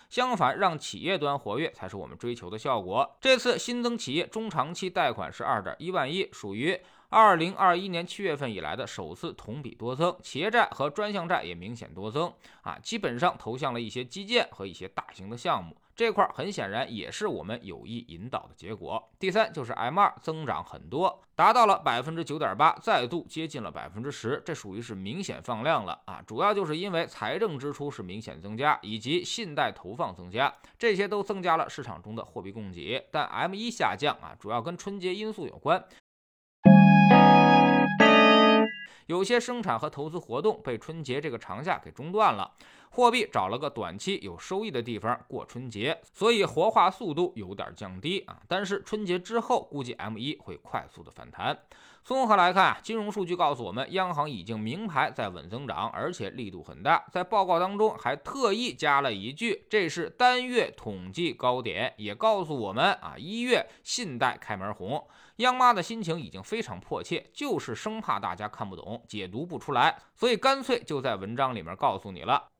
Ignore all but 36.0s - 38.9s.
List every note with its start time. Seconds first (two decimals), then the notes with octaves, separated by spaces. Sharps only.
36.66 D#3 G3 G#5
37.11 B3 C#4 D#4
38.00 A3 C#4 D4 D#5 G#6 B6 F7